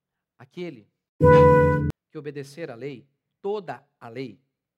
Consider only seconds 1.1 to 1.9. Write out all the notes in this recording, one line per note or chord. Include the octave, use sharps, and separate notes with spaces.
F1 E2 D3 B4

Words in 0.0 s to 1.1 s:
aquele